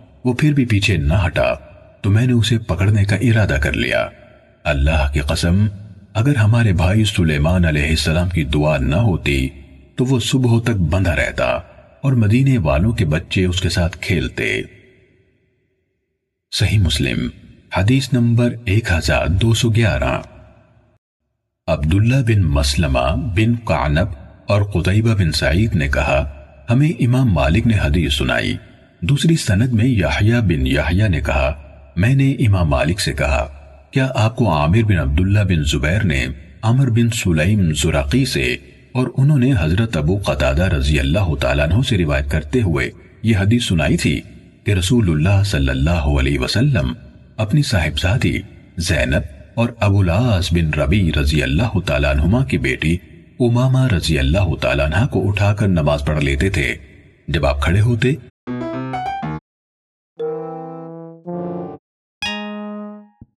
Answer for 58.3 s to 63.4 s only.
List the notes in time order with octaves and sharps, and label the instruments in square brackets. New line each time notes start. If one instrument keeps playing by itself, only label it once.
[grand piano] B2
E4
C3
F#5
G5
D#2
[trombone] E3 [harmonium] C4 [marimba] A#4
[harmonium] F#2 A2 D3 [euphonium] F3
[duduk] G#3 [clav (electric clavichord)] G#5 A#5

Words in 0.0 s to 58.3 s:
وہ پھر بھی پیچھے نہ ہٹا تو میں نے اسے پکڑنے کا ارادہ کر لیا۔ اللہ کی قسم، اگر ہمارے بھائی سلیمان علیہ السلام کی دعا نہ ہوتی تو وہ صبح تک بندھا رہتا اور مدینے والوں کے بچے اس کے ساتھ کھیلتے۔ صحیح مسلم، حدیث نمبر ایک ہزار دو سو گیارہ۔ عبداللہ بن مسلمہ بن قعنب اور قطعبہ بن سعید نے کہا، ہمیں امام مالک نے حدیث سنائی۔ دوسری سند میں یحییٰ بن یحییٰ نے کہا، میں نے امام مالک سے کہا، کیا آپ کو عامر بن عبداللہ بن زبیر نے عمر بن سلیم زرقی سے اور انہوں نے حضرت ابو قطادہ رضی اللہ تعالیٰ عنہ سے روایت کرتے ہوئے یہ حدیث سنائی تھی کہ رسول اللہ صلی اللہ علیہ وسلم اپنی صاحبزادی زینب اور ابو العاص بن ربی رضی اللہ تعالیٰ عنہما کی بیٹی امامہ رضی اللہ تعالیٰ عنہ کو اٹھا کر نماز پڑھ لیتے تھے۔ جب آپ کھڑے ہوتے